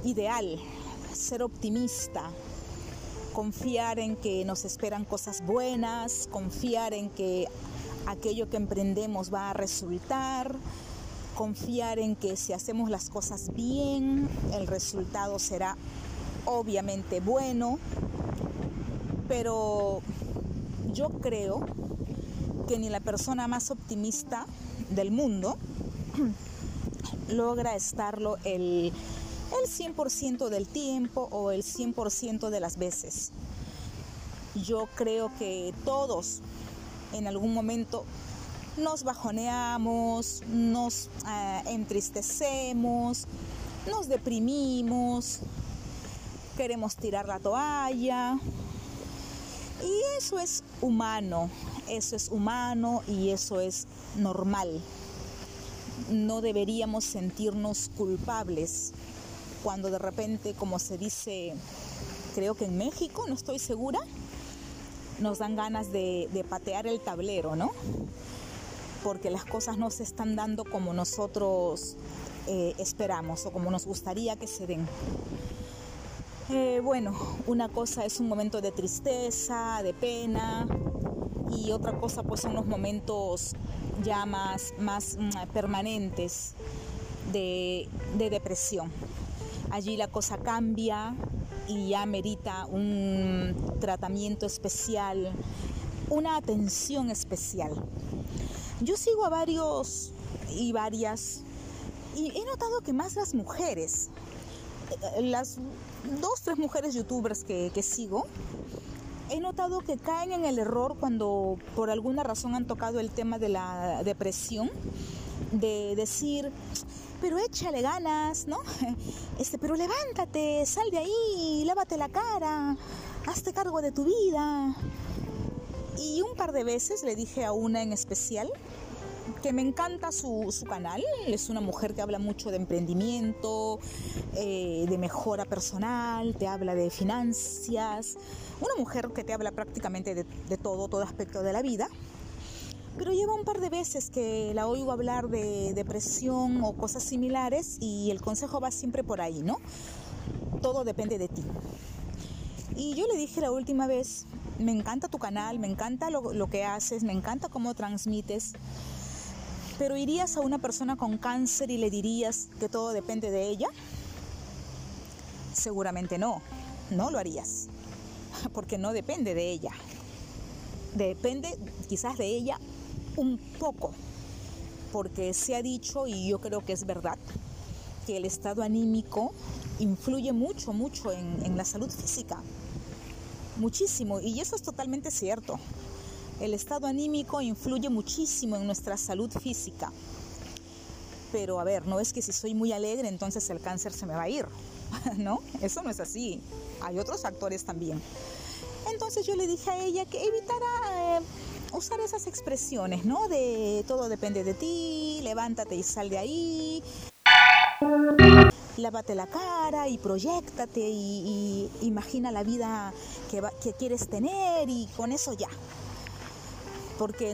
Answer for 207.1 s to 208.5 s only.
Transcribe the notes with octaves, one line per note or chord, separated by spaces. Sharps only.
F#5 G#5 A5 B5 D6 F#6
D4
E2 B2 F#4 G4 D#5 F6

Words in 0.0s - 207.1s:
ideal, ser optimista, confiar en que nos esperan cosas buenas, confiar en que aquello que emprendemos va a resultar, confiar en que si hacemos las cosas bien, el resultado será obviamente bueno, pero yo creo que ni la persona más optimista del mundo logra estarlo el, el 100% del tiempo o el 100% de las veces. Yo creo que todos en algún momento nos bajoneamos, nos eh, entristecemos, nos deprimimos, queremos tirar la toalla. Y eso es humano, eso es humano y eso es normal. No deberíamos sentirnos culpables cuando de repente, como se dice, creo que en México, no estoy segura, nos dan ganas de, de patear el tablero, ¿no? Porque las cosas no se están dando como nosotros eh, esperamos o como nos gustaría que se den. Eh, bueno, una cosa es un momento de tristeza, de pena y otra cosa pues son los momentos ya más, más mm, permanentes de, de depresión. Allí la cosa cambia y ya merita un tratamiento especial, una atención especial. Yo sigo a varios y varias y he notado que más las mujeres, eh, las dos, tres mujeres youtubers que, que sigo, he notado que caen en el error cuando por alguna razón han tocado el tema de la depresión, de decir, pero échale ganas, ¿no? Este, pero levántate, sal de ahí, lávate la cara, hazte cargo de tu vida. Y un par de veces le dije a una en especial que me encanta su, canal. Es una mujer que habla mucho de emprendimiento, eh, de mejora personal, te habla de finanzas. Una mujer que te habla prácticamente de, de todo, todo aspecto de la vida. Pero lleva un par de veces que la oigo hablar de depresión o cosas similares y el consejo va siempre por ahí, ¿no? Todo depende de ti. Y yo le dije la última vez, me encanta tu canal, me encanta lo, que haces, me encanta cómo transmites, pero ¿irías a una persona con cáncer y le dirías que todo depende de ella? Seguramente no, no lo harías, porque no depende de ella. Depende quizás de ella un poco, porque se ha dicho, y yo creo que es verdad, que el estado anímico influye mucho, mucho en, en la salud física muchísimo y eso es totalmente cierto. El estado anímico influye muchísimo en nuestra salud física. Pero a ver, no es que si soy muy alegre entonces el cáncer se me va a ir. ¿no? Eso no es así. Hay otros factores también. Entonces yo le dije a ella que evitara eh, usar esas expresiones, ¿no? De todo depende de ti, levántate y sal de ahí,